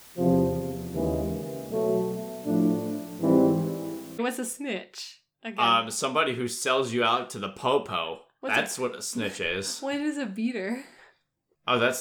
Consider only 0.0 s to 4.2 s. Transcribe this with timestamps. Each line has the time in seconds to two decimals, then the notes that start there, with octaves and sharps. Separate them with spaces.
0.17 E2 C3 F3
0.93 D#2 C#3 E3 G#3
1.68 B2 F#3 A3
2.44 A2 F3 A3 D4
3.19 G#2 E3 G3 C4